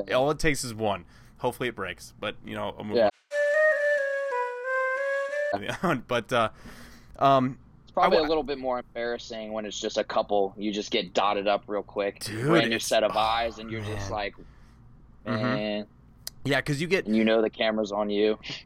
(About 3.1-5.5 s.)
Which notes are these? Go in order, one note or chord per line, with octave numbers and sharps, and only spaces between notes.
D5
D#5
C#5
D5
C#5
B4
C5
C#5
D5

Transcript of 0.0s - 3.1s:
all it takes is one hopefully it breaks but you know i'll move Yeah.